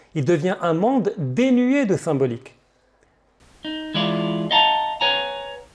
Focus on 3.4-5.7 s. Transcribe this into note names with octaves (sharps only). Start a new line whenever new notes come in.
D#4
E3 G#3 E4 F4 D5
D#5 F5 F#5 A5 A#5
B4 C#5 F#5 G#5 A#5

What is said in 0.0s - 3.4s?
Il devient un monde dénué de symbolique.